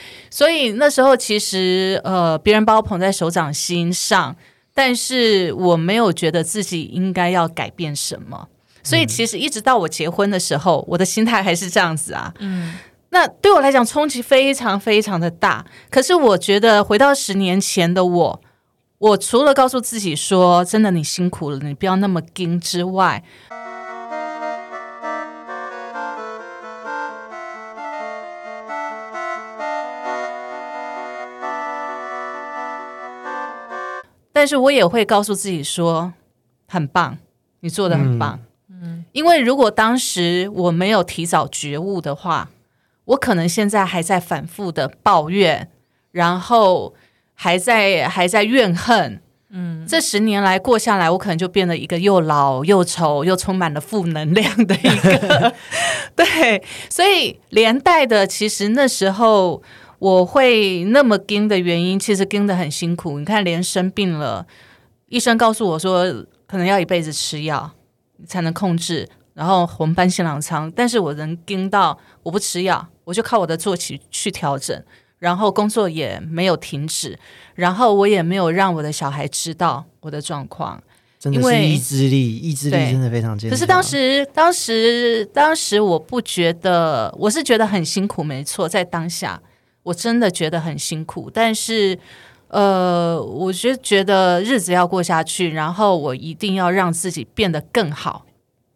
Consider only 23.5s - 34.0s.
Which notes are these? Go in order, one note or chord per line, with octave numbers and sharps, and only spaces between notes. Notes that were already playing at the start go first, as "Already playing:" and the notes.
Already playing: A#3 E5 F#5
F#4
A#3
D#4 D#5 F5
A#3
D#5 F5
F#4
D5 E5
A#3
D#4 D5 E5
A#3
F#4 C5 D5
A#3 B4 C#5
D4 A#4 C5
A3 A4 B4
F4 A#4 C5
A3 A4 B4
D4 A#4 C5
A3
F4 E5 F#5
A3
D4 F5
E5
D#5 F5
A3
F4
A3
D4 E5 F#5
A3
F4 E5 F#5
A3
D4 D#5 F5
B3
F#4
B3
D4
B3
F#4
B3
D4 D5 E5
B3
F#4
B3
D4
B3
F#4
B3
D4 C5 D5
A#3
F#4 C5 D5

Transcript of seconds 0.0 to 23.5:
所以那时候其实呃，别人把我捧在手掌心上，但是我没有觉得自己应该要改变什么。所以其实一直到我结婚的时候，我的心态还是这样子啊。嗯那对我来讲冲击非常非常的大。可是我觉得回到十年前的我，我除了告诉自己说真的你辛苦了，你不要那么盯之外，